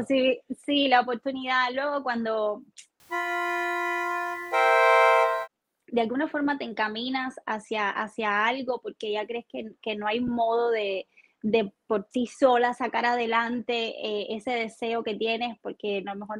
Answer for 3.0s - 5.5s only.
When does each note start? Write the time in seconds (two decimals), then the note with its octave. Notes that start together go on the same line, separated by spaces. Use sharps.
3.11 F4 B5
4.53 A#4 C5 E5 G5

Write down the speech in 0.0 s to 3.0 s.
sí, la oportunidad. Luego cuando